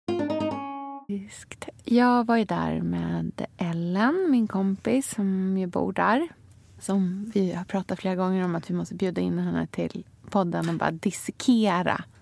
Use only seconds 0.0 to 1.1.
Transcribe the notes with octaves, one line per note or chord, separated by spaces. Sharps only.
F4
D4
D#4
D#4
C#4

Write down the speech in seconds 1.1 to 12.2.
Jag var ju där med Ellen, min kompis som ju bor där. Som vi har pratat flera gånger om att vi måste bjuda in henne till podden och bara dissekera